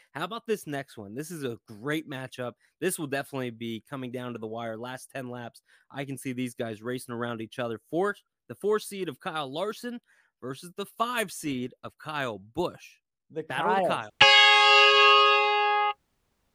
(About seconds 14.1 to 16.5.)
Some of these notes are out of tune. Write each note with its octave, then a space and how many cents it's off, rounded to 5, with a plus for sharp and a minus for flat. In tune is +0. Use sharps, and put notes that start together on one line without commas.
G#4 +0 C#5 -20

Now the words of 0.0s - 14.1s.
How about this next one? This is a great matchup. This will definitely be coming down to the wire. Last 10 laps, I can see these guys racing around each other. Four the four seed of Kyle Larson versus the five seed of Kyle Busch. The Battle Kyle.